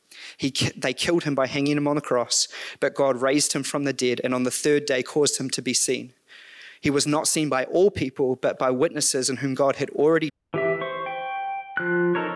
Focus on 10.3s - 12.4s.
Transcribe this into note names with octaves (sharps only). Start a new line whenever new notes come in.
E3 G4 E5
C5 C#6
G5
F3 F#6
D#4 A4 A#4 C#5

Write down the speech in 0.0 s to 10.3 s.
He, they killed him by hanging him on the cross, but God raised him from the dead, and on the third day caused him to be seen he was not seen by all people, but by witnesses in whom God had already